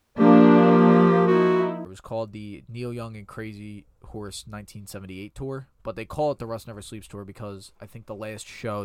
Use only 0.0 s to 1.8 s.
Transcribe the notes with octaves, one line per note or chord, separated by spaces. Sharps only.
F3 A#3 D4 G4
D#4 E4 F#4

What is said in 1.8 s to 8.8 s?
It was called the Neil Young and Crazy Horse 1978 tour. But they call it the Rust Never Sleeps tour because I think the last show